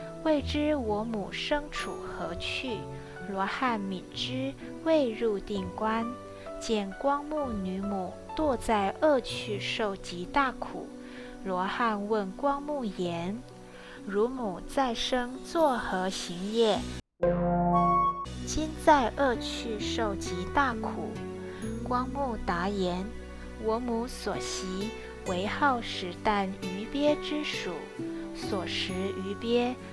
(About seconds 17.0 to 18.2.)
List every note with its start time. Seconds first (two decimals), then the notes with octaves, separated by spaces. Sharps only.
17.23 G1 F3 C5
17.73 C#6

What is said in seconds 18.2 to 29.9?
今在恶趣受极大苦。”光目答言：“我母所习为好食啖鱼鳖之属，所食鱼鳖